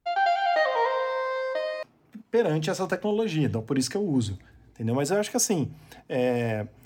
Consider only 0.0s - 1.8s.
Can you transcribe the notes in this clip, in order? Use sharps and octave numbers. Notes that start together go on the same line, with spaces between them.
F5
G5
F5
G5
F5
D#5
C5
A#4
C5
D#5